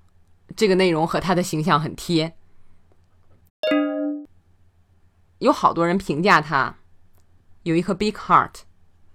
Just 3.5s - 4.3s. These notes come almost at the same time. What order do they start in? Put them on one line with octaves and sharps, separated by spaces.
D#5 C5 D4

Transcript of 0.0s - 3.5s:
这个内容和他的形象很贴。